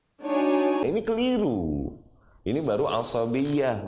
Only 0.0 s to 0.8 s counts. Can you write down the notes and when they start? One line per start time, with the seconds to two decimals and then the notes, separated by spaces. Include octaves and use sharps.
0.22 D4 D#4 F#4 C#5 D5 G#5